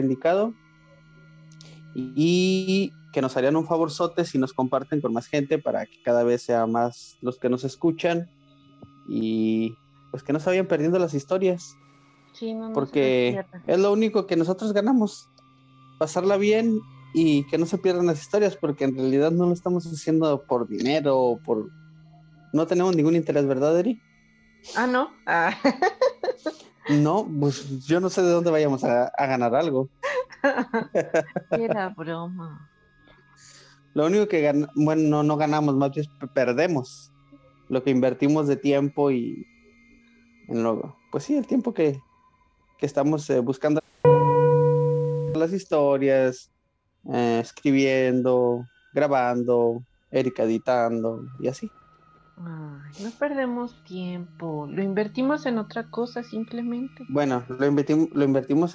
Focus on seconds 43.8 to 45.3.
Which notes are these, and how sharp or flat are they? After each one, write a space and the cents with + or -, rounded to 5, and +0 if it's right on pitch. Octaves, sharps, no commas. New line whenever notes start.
D3 +0 B4 -25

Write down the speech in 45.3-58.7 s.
las historias, eh, escribiendo, grabando, Erika editando y así. Ay, no perdemos tiempo, lo invertimos en otra cosa simplemente. Bueno, lo invertimos, lo invertimos